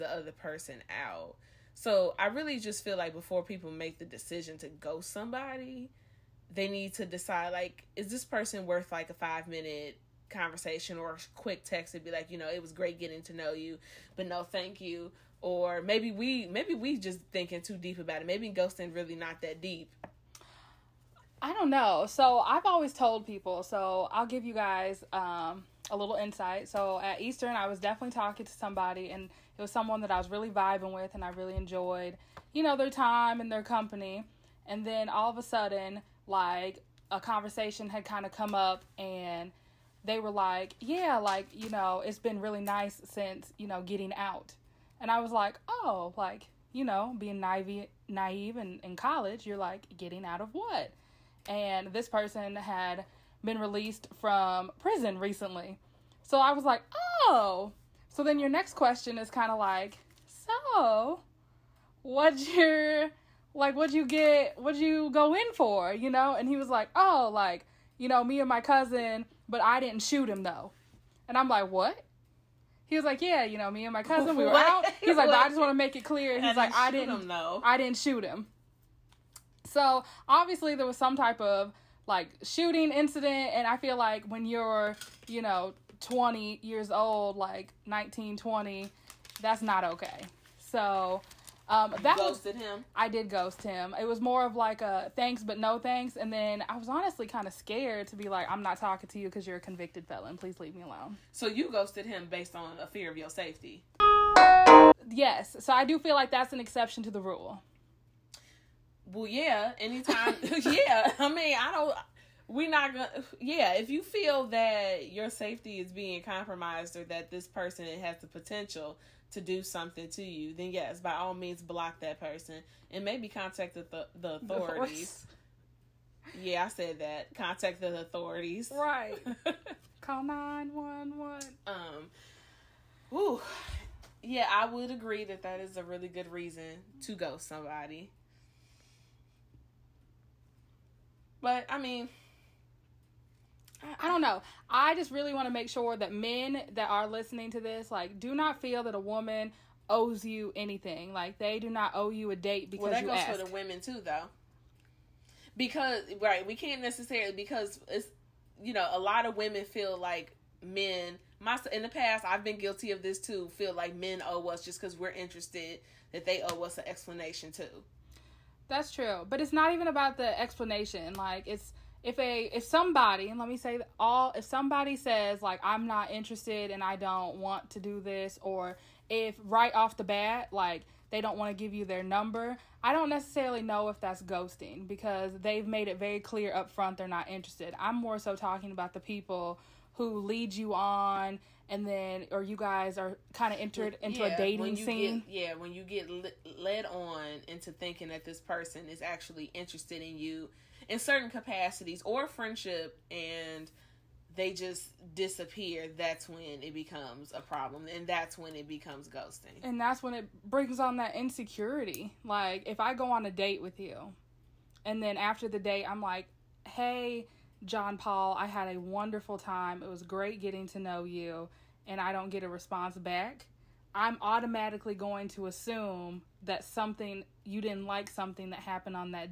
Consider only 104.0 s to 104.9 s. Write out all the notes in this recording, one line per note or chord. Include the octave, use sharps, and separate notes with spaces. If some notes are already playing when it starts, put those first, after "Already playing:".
Already playing: G#4
F#4
C3 D#3 G#3 C4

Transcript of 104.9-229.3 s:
Yes, so I do feel like that's an exception to the rule. Well, yeah. Anytime. yeah. I mean, I don't. We're not gonna. Yeah. If you feel that your safety is being compromised or that this person has the potential to do something to you, then yes, by all means, block that person and maybe contact the th- the authorities. Yeah, I said that. Contact the authorities. Right. Call 911. um. Whew. Yeah, I would agree that that is a really good reason to ghost somebody. But I mean, I don't know. I just really want to make sure that men that are listening to this, like, do not feel that a woman owes you anything. Like, they do not owe you a date because well, that goes asked. for the women too, though. because right we can't necessarily because it's you know a lot of women feel like men my in the past i've been guilty of this too feel like men owe us just because we're interested that they owe us an explanation too that's true but it's not even about the explanation like it's if a if somebody and let me say all if somebody says like i'm not interested and i don't want to do this or if right off the bat like they don't want to give you their number. I don't necessarily know if that's ghosting because they've made it very clear up front they're not interested. I'm more so talking about the people who lead you on and then or you guys are kind of entered into yeah, a dating scene. Get, yeah, when you get led on into thinking that this person is actually interested in you in certain capacities or friendship and they just disappear, that's when it becomes a problem. And that's when it becomes ghosting. And that's when it brings on that insecurity. Like, if I go on a date with you, and then after the date, I'm like, hey, John Paul, I had a wonderful time. It was great getting to know you, and I don't get a response back. I'm automatically going to assume that something you didn't like something that happened on that